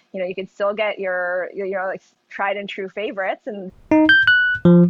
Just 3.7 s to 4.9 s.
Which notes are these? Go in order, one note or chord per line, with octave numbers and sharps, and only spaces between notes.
D#4
G6
F#6
F3